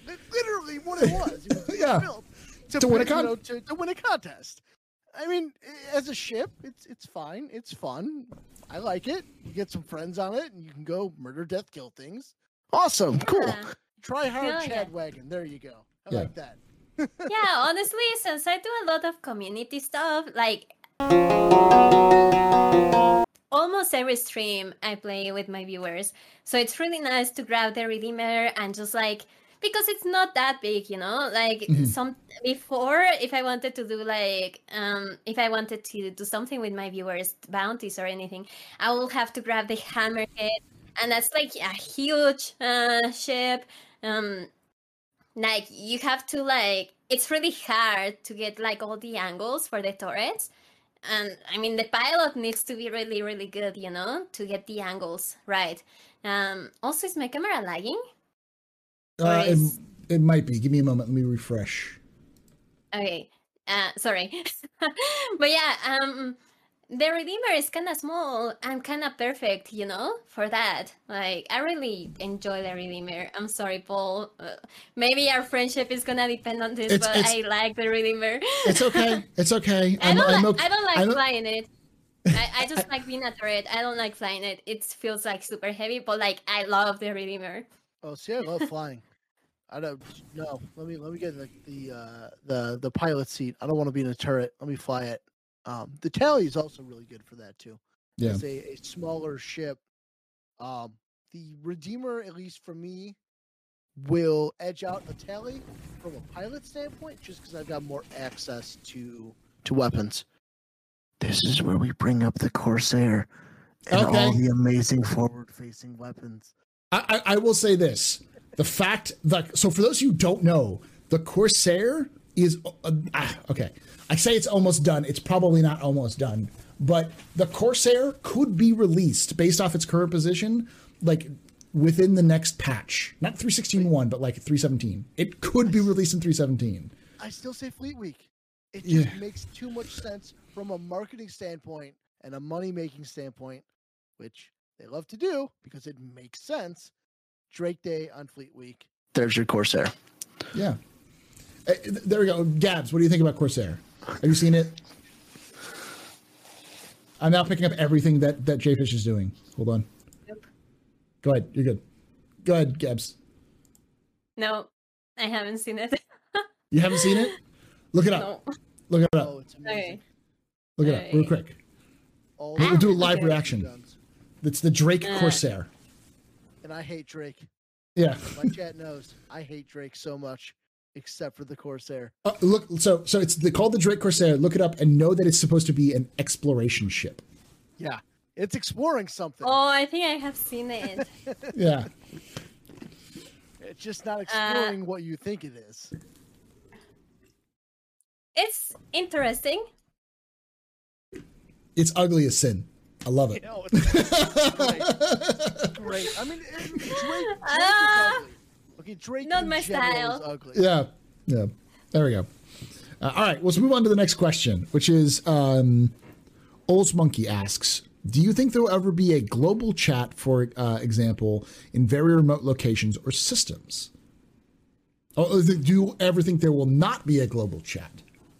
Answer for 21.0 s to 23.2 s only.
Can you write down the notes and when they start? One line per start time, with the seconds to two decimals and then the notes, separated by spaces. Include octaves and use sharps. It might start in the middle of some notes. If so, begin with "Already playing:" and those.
Already playing: C#4
21.10 F3
21.30 G#3
21.51 F#3
21.71 B3
21.91 F#3
22.11 F#4
22.32 F#3
22.52 B3
22.72 F3
22.92 A#3